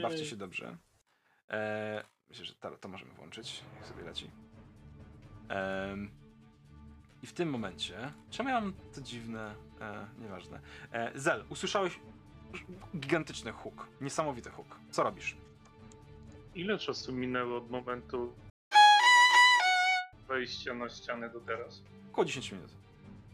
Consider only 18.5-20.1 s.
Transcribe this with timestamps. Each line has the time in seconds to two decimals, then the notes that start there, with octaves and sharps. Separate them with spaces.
18.73 G#5
19.02 B5
19.33 B5
19.62 F#5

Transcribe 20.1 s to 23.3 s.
wejścia na ścianę do teraz? Około 10 minut.